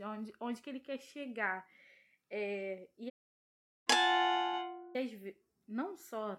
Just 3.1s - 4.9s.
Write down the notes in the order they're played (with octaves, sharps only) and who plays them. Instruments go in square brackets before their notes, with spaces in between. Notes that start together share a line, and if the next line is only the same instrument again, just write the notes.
[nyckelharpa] F4 F#5 [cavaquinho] G#5 A5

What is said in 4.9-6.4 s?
às vezes não só